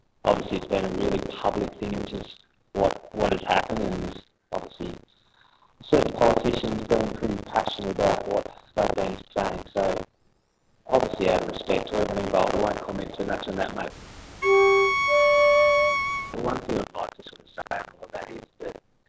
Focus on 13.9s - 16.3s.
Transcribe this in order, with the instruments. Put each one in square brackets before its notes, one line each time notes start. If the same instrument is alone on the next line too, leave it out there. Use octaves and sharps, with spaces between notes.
[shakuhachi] G4 [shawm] C#6
[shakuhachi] D5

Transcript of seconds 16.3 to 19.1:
But one thing I'd like to sort of say on all that is that,